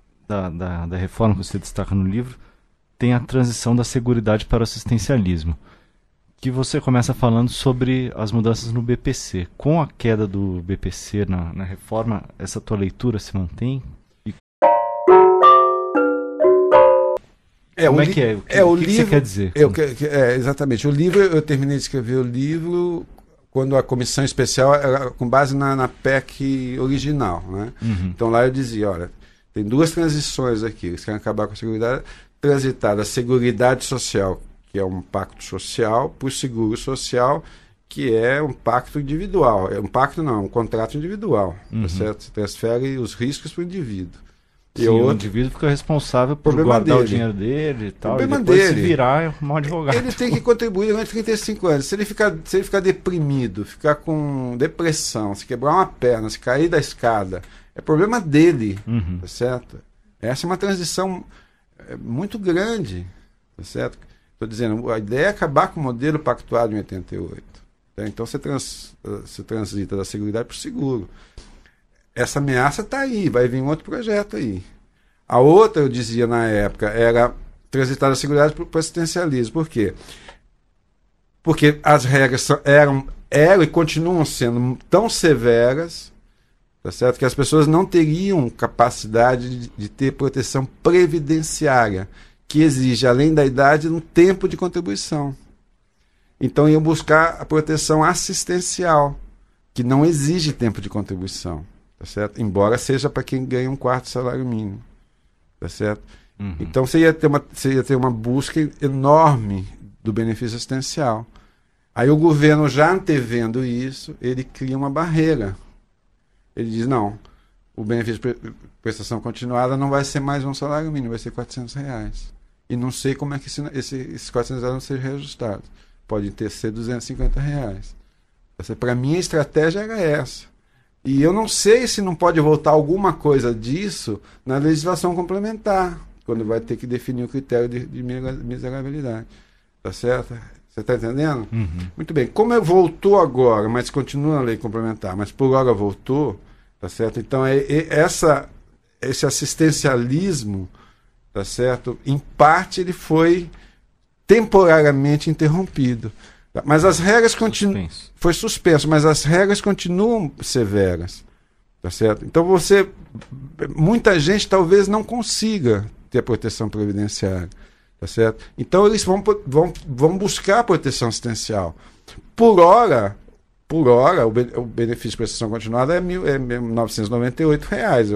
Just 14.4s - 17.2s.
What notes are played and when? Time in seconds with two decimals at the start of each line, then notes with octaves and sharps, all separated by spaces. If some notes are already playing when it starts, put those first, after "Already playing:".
14.62 C#5 D5 F5 G#5 A#5 C6
15.08 F#4 G#4 A#4 F#5 G5 A#5
15.41 C5 E5 D6
15.95 D4 B4
16.40 F#4 C#5 D#5
16.72 A4 C5 D5 A5 B5 C#6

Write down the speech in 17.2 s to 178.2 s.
É, Como é que é? O que, é, o que livro, que você quer dizer? Eu, é, exatamente. O livro, eu terminei de escrever o livro quando a comissão especial era com base na, na PEC original. Né? Uhum. Então lá eu dizia, olha, tem duas transições aqui. Eles querem acabar com a seguridade, transitar da seguridade social, que é um pacto social, para o seguro social, que é um pacto individual. É um pacto não, é um contrato individual. Tá Uhum. certo? Você transfere os riscos para o indivíduo. E Sim, o o outro, indivíduo fica responsável por Problema guardar o dele. dinheiro dele e tal. Problema e depois se dele. virar é um advogado. ele tem que contribuir durante 35 anos. Se ele ficar, se ele ficar deprimido, ficar com depressão, se quebrar uma perna, se cair da escada, é problema dele. Uhum. tá certo? Essa é uma transição é, muito grande, tá certo? Estou dizendo, a ideia é acabar com o modelo pactuado em 88. tá? Então você, trans, você transita da seguridade para o seguro. Essa ameaça está aí, vai vir outro projeto aí. A outra, eu dizia na época, era transitar da seguridade para o assistencialismo. Por quê? Porque as regras eram, eram e continuam sendo tão severas tá certo? Que as pessoas não teriam capacidade de, de ter proteção previdenciária, que exige, além da idade, um tempo de contribuição. Então iam buscar a proteção assistencial, que não exige tempo de contribuição, tá certo? Embora seja para quem ganha um quarto salário mínimo, tá certo? Uhum. Então você ia, ter uma, você ia ter uma busca enorme do benefício assistencial. Aí o governo, já antevendo isso, ele cria uma barreira. Ele diz, não, o benefício de pre- prestação continuada não vai ser mais um salário mínimo, vai ser 400 reais. E não sei como é que esse, esse, esses 400 reais vão ser reajustados. Pode ter ser 250 reais. Para mim a estratégia era essa. E eu não sei se não pode voltar alguma coisa disso na legislação complementar, quando vai ter que definir o critério de, de miserabilidade. Tá certo? Você está entendendo? Uhum. Muito bem. Como é- voltou agora, mas continua na lei complementar, mas por hora voltou, tá certo? Então é, é essa, esse assistencialismo, tá certo? Em parte ele foi temporariamente interrompido. Tá? Mas as regras continuam foi suspenso, mas as regras continuam severas. Tá certo? Então você. Muita gente talvez não consiga ter proteção previdenciária. Tá certo? Então eles vão, vão, vão buscar proteção assistencial. Por hora, por hora, o, be- o benefício de prestação continuada é, mil, é 998 reais, é